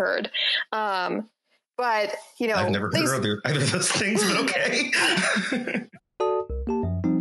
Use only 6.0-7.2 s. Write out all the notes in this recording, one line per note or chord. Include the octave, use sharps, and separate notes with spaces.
F#4 A4 D5 A5 D#6
C2
A#3 G4 A5
F#2 F3
F3 G3 C4 D#4